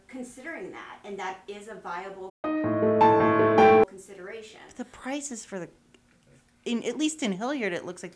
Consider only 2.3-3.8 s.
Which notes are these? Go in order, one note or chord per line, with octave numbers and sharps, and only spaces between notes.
D#4 D#5
A2
A3
A2 A5
A2
A3
A3 G5